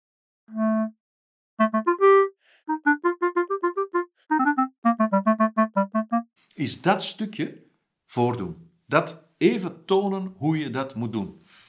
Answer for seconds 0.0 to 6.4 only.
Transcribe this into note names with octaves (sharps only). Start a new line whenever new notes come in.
A3
A3
A3
F4
G4
D#4
D4
F4
F4
F4
G4
F4
G4
F4
D#4
C4
D4
C4
A#3
A3
G3
A3
A3
A3
G3
A3
A#3